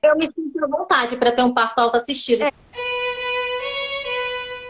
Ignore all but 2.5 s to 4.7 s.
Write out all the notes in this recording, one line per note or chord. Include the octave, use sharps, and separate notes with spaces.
B4
B4
C#5
B4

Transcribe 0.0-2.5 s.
eu me sinto à vontade para ter um parto autoassistido é...